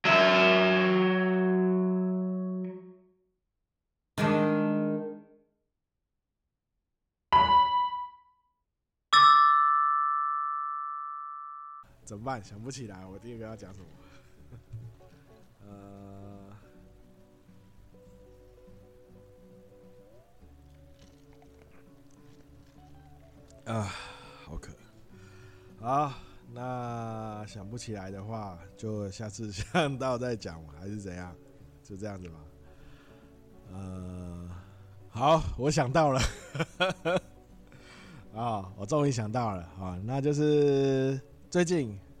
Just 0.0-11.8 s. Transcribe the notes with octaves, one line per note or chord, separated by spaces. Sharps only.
F#3 E5
D#3 G#3 D4
B5
D6 E6 A6